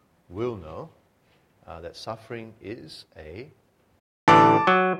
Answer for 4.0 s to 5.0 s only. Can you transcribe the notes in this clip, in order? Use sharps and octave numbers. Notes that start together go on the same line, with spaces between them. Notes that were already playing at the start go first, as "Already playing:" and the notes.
A1 D3 E3 A5 D6
F#3